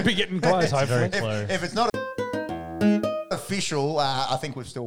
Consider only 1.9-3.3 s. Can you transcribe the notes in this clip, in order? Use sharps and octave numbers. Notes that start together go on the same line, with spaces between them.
C5
B4
D#4
E2
G#3
D#5